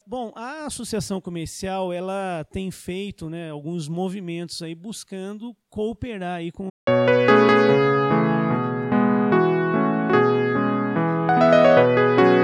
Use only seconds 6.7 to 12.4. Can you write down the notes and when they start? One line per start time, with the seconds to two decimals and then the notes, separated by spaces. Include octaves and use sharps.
6.87 B2 C#5
7.08 B4
7.28 A3 C#4 G#4
7.49 G#4
7.69 C#3
8.10 E3 A3
8.50 B2
8.92 G#3 B3
9.32 E3 F#4
9.74 A3 C#4
10.10 F#4
10.13 B2 G#4
10.55 G#3 C#4
10.96 E3
11.29 F#5
11.37 B3 E5
11.53 D#5
11.64 C#5
11.77 B2 B4
11.97 G#4
12.17 F#3 C#4 F#4